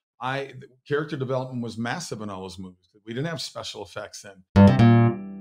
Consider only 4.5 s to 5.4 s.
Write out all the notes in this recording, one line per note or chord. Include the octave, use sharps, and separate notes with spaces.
G2
C3
A#2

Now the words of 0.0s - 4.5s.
I the character development was massive in all those movies. We didn't have special effects in.